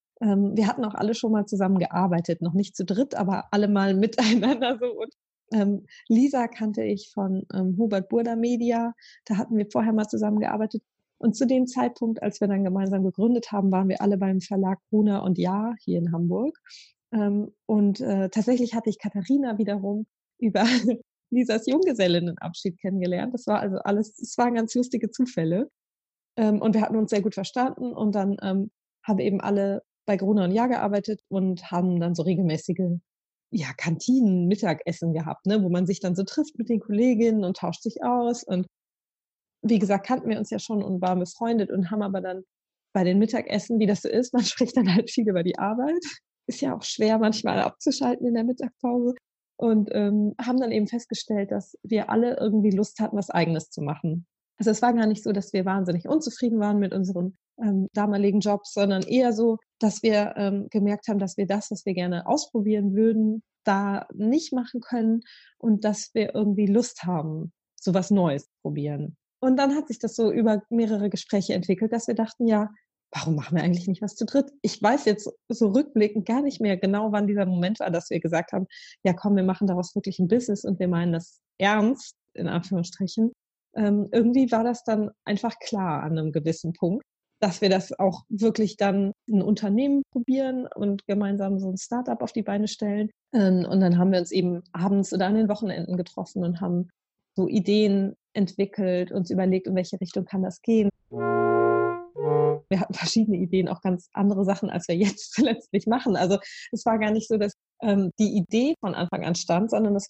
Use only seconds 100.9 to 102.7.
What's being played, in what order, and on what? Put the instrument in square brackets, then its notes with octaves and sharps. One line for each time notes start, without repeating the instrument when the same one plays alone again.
[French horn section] A#2 G#4 [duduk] F4
[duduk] D3 [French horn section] G#4 A#4